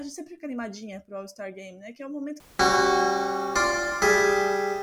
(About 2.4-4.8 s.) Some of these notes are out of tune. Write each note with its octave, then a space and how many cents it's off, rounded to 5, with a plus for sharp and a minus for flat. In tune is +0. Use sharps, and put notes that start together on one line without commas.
G3 +0 C#4 -35 F#4 +0
F4 +0 D5 +0 C6 +0
G3 +0 G#4 +0 E5 +0